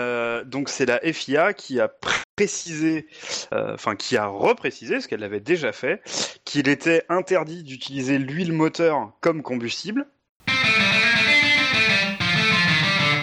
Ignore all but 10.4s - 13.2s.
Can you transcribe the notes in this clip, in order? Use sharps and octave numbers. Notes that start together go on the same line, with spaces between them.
C4
A3
G3
A3
A#3
A3
D4
D4
C4
A3
G3
F3
A3
F3
D#3
G3
D3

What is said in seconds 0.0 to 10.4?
donc c'est la FIA qui a précisé, enfin qui a reprécisé, ce qu'elle avait déjà fait, qu'il était interdit d'utiliser l'huile moteur comme combustible.